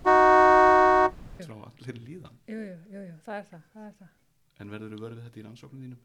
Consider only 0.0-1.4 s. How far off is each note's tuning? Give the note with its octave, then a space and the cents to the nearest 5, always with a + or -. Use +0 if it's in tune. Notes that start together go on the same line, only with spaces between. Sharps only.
D#4 +0 F#4 +0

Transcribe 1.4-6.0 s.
út frá allir líðan Jú, jú, það það, það er það. En verður þú verið þetta í rannsóknum þínum?